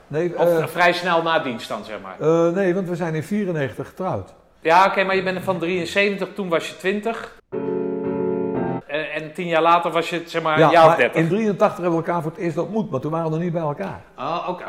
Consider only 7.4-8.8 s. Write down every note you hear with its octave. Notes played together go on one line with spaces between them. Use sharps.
C#3 F#3 A3
C#3 F#3 A3
C3 F3 A#3